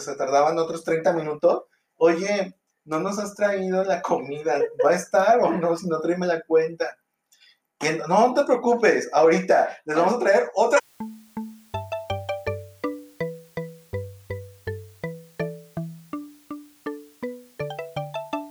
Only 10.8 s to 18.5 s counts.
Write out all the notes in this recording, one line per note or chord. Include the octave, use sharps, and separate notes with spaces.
A3
A3
G2 E5 A5
E5 A5
G2 D5 G5
D5 G5
G2 A4 D5
D4 B4
E3 B4
E3 B4
G2 B4
G2 B4
G2 A4
E3 B4
E3 A4 D5
E3
D4
D4
D4 A4
B3 B4
D3 A4 D5
G5
B4 E5
D3 D5 G5
E5 A5
D4 E5 A5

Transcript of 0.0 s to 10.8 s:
se tardaban otros 30 minutos. Oye, no nos has traído la comida. ¿Va a estar o no? Si no, tráeme la cuenta. Que no, no te preocupes, ahorita les vamos a traer otra